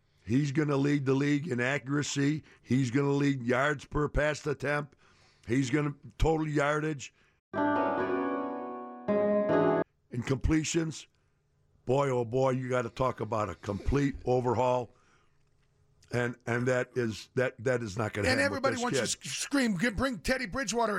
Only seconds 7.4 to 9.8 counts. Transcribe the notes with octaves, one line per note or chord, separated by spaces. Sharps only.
D4 E4 G4
B3 C#4 A#4
F#4 B4 C#5 D5
G#3 C#4
E3 D4 F#4 G#4